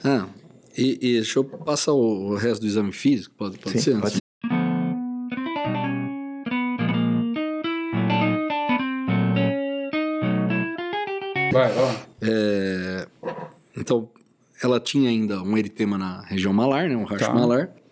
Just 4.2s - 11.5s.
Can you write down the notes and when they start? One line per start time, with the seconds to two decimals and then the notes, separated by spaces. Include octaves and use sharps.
4.44 A#3
4.50 D3 F3 A3 B3
5.32 B3
5.37 C4
5.46 E4
5.56 D4
5.65 B2 G3 D#4
5.75 D4
5.84 C#4
6.46 A#3
6.51 B3
6.78 A#2 F3 G#3 A#3
6.89 B3
6.94 A#3
7.36 D#4
7.64 E4
7.93 A#2 F#3 A3
8.10 D4
8.21 D#4
8.50 D4
8.69 B3
8.79 C4
9.08 A#2 F#3 A3
9.36 C#4
9.93 D#4
10.22 B2 F#3 A3
10.50 E4
10.78 F4
10.93 G#4
11.07 G4
11.22 G4
11.35 C#3 F#4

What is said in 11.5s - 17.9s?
Vai. É, então, ela tinha ainda um eritema na região malar, né, um racho Tá. malar.